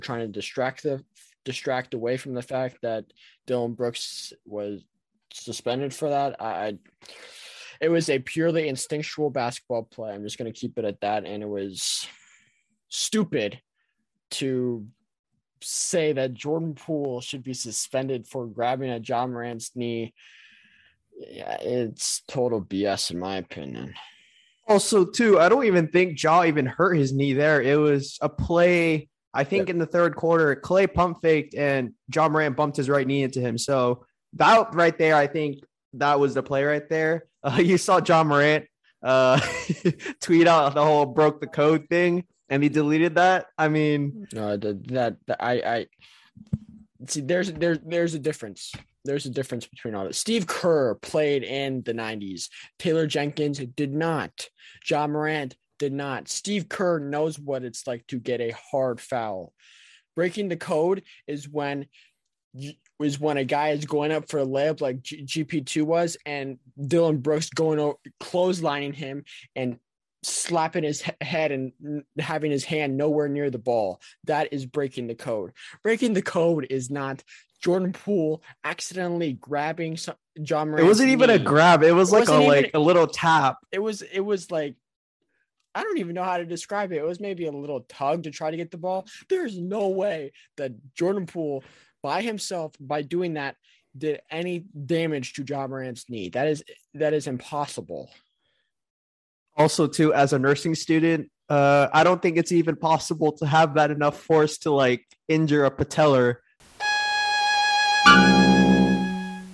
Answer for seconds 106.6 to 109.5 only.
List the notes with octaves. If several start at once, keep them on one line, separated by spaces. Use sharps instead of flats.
G#5
C2 F#3 D6 F6 F#6